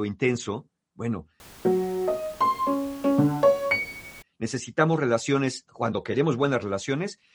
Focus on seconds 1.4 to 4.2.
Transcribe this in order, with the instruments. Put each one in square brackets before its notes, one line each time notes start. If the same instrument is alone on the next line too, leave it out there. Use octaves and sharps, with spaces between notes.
[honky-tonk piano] F#3
D#5
C6
C#4
C#4
D3
C#5
C#7